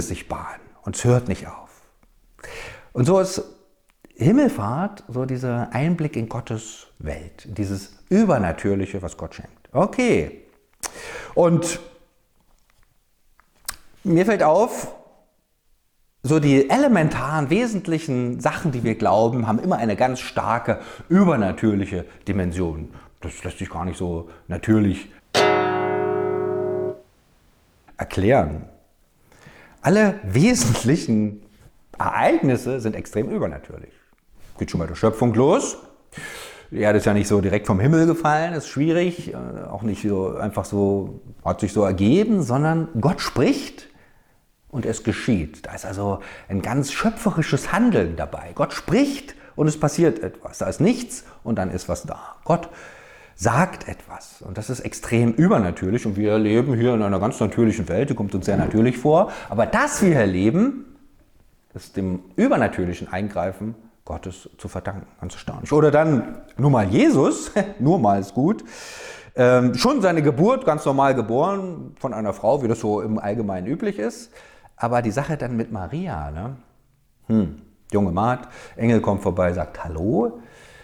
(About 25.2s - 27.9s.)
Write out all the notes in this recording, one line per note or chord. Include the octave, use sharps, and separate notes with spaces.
G#2 C#3 F3 F#3 G#3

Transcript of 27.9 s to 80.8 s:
erklären. Alle wesentlichen Ereignisse sind extrem übernatürlich. Geht schon bei der Schöpfung los. Die Erde ist ja nicht so direkt vom Himmel gefallen, ist schwierig, äh, auch nicht so einfach so, hat sich so ergeben, sondern Gott spricht und es geschieht. Da ist also ein ganz schöpferisches Handeln dabei. Gott spricht und es passiert etwas. Da ist nichts und dann ist was da. Gott sagt etwas und das ist extrem übernatürlich und wir leben hier in einer ganz natürlichen Welt, die kommt uns sehr natürlich vor. Aber das wir erleben, ist dem übernatürlichen Eingreifen Gottes zu verdanken. Ganz erstaunlich. Oder dann nur mal Jesus, nur mal ist gut. Ähm, schon seine Geburt, ganz normal geboren von einer Frau, wie das so im Allgemeinen üblich ist. Aber die Sache dann mit Maria, ne? Hm, junge Magd, Engel kommt vorbei, sagt Hallo.